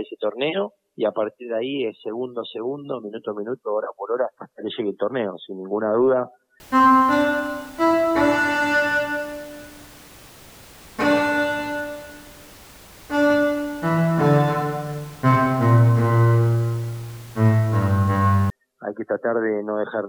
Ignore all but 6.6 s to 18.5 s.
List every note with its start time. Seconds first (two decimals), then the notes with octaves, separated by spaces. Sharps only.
6.73 C4
7.09 D4
7.79 E4
8.15 D4
10.99 D4
13.11 D4
13.82 E3
14.18 D3
15.23 C3
15.59 A#2
15.95 A#2
17.37 A2
17.72 G2
18.07 G2